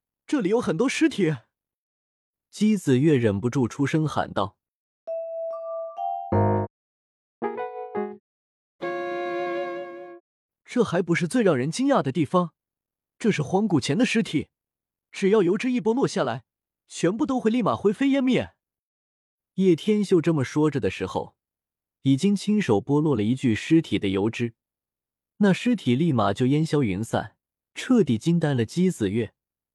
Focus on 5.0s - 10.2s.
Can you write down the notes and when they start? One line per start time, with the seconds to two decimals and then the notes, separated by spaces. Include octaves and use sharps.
5.07 E5
5.51 E5 D6
5.97 F5 G5
6.32 G#1 A#4 E5 F5
7.42 A#3 F4 G4 G#4 A#4
7.56 A4 B4 F#5
7.95 G#3 F#4 G#4
8.81 F4 C#5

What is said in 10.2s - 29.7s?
：“这还不是最让人惊讶的地方，这是荒古前的尸体，只要油脂一剥落下来，全部都会立马灰飞烟灭。”叶天秀这么说着的时候，已经亲手剥落了一具尸体的油脂。那尸体立马就烟消云散，彻底惊呆了姬子月，